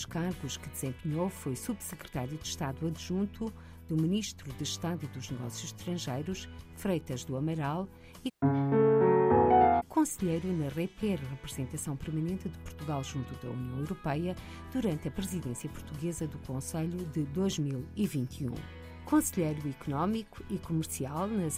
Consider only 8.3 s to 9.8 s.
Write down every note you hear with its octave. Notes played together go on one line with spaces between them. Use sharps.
C#3
A3
F#3
E2
F#5
F5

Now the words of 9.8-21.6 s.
conselheiro na REPER, representação permanente de Portugal junto da União Europeia, durante a presidência portuguesa do Conselho de 2021 conselheiro económico e comercial nas